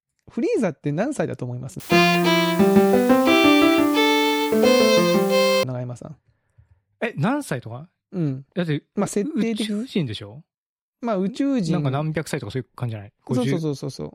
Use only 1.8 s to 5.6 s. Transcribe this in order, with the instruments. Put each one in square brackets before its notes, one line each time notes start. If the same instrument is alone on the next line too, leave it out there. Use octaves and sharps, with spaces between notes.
[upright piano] F3 [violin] F4
[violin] E4
[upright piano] G3
G3
B3
C4
[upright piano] E4 [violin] G4
[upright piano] D4
E4
D4
[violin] A4
[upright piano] A3
[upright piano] B3 [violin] C5
[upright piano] A3
F3
G3
[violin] C5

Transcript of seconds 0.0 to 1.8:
フリーザって何歳だと思います？